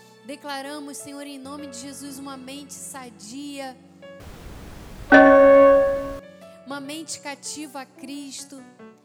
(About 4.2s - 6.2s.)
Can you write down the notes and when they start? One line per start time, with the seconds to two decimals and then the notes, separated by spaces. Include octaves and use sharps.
5.12 C#4 C#5 D#5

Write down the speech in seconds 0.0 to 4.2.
Declaramos, Senhor, em nome de Jesus, uma mente sadia,